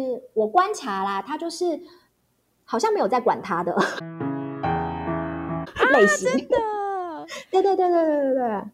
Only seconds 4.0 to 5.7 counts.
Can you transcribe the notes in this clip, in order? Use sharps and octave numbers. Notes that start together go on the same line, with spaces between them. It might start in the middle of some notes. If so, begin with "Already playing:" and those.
Already playing: E3
C#3
E2 G5
E3
E3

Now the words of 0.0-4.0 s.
我观察啦，他就是好像没有在管他的